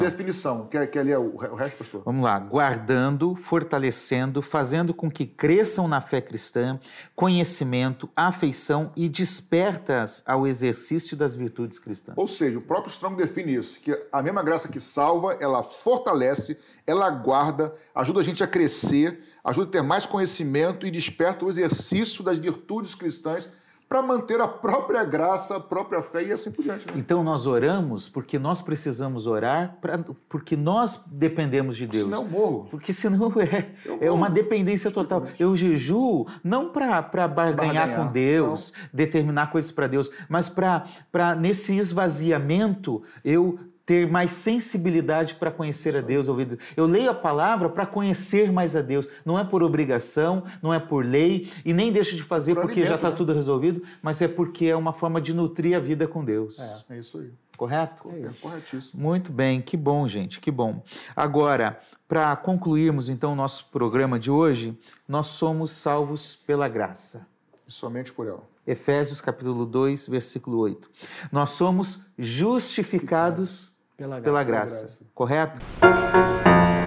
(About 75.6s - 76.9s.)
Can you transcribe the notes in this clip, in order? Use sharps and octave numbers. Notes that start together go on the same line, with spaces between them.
F#3 F4 F5
F#3
F2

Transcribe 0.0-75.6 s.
Da definição. Quer, quer ler o, o resto, pastor? Vamos lá. Guardando, fortalecendo, fazendo com que cresçam na fé cristã, conhecimento, afeição e despertas ao exercício das virtudes cristãs. Ou seja, o próprio Strong define isso, que a mesma graça que salva, ela fortalece, ela guarda, ajuda a gente a crescer, ajuda a ter mais conhecimento e desperta o exercício das virtudes cristãs para manter a própria graça, a própria fé e assim por diante. Né? Então nós oramos porque nós precisamos orar, pra, porque nós dependemos de Deus. Senão eu morro. Porque senão é, é uma dependência total. Eu jejuo não para barganhar, barganhar com Deus, não. determinar coisas para Deus, mas para nesse esvaziamento eu ter mais sensibilidade para conhecer a Deus. Eu leio a palavra para conhecer mais a Deus. Não é por obrigação, não é por lei, e nem deixo de fazer por porque alimento, já está né? tudo resolvido, mas é porque é uma forma de nutrir a vida com Deus. É, é isso aí. Correto? É, corretíssimo. Muito bem, que bom, gente, que bom. Agora, para concluirmos então o nosso programa de hoje, nós somos salvos pela graça. E somente por ela. Efésios capítulo 2, versículo 8. Nós somos justificados pela graça. Pela graça, graça. Correto?